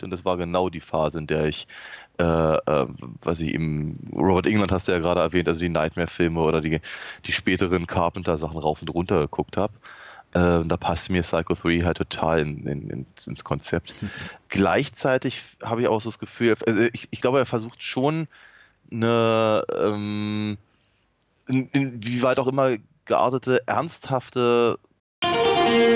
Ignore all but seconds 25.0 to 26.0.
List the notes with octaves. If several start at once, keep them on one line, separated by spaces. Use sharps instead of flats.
F4
A#4
G4
F4
A#3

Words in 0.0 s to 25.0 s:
und das war genau die Phase, in der ich äh, äh, was ich im Robert England hast du ja gerade erwähnt, also die Nightmare-Filme oder die, die späteren Carpenter-Sachen rauf und runter geguckt habe. Äh, da passt mir Psycho 3 halt total in, in, ins, ins Konzept. Gleichzeitig habe ich auch so das Gefühl, also ich, ich glaube, er versucht schon eine, ähm, in, inwieweit auch immer geartete, ernsthafte